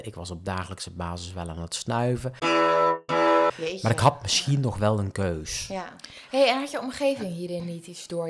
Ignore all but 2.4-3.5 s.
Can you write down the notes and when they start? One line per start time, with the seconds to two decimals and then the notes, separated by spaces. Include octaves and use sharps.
2.42 E2 E3
3.09 E2 E3